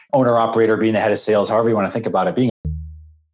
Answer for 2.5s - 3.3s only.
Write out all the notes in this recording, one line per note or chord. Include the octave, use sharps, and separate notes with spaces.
D#2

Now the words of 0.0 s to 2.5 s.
owner operator, being the head of sales, however you want to think about it, being